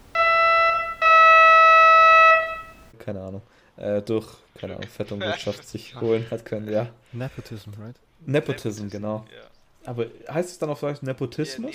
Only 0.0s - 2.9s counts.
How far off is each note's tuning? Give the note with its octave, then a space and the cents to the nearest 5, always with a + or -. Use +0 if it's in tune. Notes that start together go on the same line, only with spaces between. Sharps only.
E5 +15
E5 -25